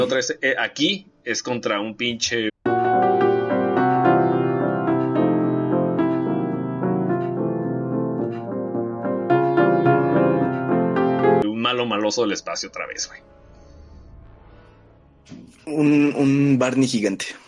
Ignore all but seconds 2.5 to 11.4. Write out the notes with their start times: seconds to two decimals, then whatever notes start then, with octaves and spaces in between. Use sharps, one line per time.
2.65 A#2 F#4
2.85 F#4
2.93 G3 C4
3.02 G4
3.21 A#2 G4
3.50 G3 C4
3.77 C3 F#4
3.96 F#4
4.04 E3 G3 C4 F4
4.32 C3
4.60 E3 G3 C4
4.87 C3 E4
5.15 F3 A3 C4 D#4
5.43 C3
5.71 F3 A3 C4
5.97 C3 E4
6.26 D#3 F#3 A#3
6.53 C3
6.82 D#3 F#3 A#3
7.08 C3 F4
7.37 E3 A3 C4
7.65 C3
7.92 E3 A3 C4
8.19 A#2
8.47 G3 C4
8.74 A#2
9.03 G3 C4
9.30 C#3 F4
9.57 E3 G3 C4 F4
9.86 C#3 F4
10.12 E3 G3 C4
10.41 C3
10.69 F3 A3 C4
10.96 C3 G4
11.19 G4
11.23 F3 A3 G#4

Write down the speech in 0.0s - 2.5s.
otra vez eh, aquí es contra un pinche,